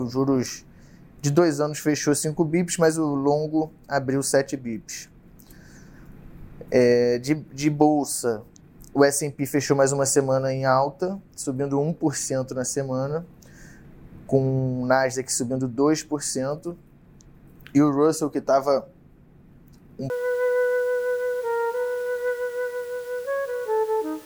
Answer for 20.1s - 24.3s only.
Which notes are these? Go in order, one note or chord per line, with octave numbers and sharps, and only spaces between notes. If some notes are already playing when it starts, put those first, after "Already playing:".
Already playing: B4
A#4
B4
C#5
B4
A4
A4
D#4